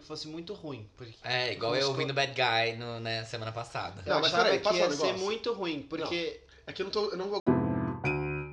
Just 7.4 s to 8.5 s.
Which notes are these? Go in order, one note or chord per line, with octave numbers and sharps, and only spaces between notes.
F2 G#2 C3 F3 B3 E4
D2 D7 D#7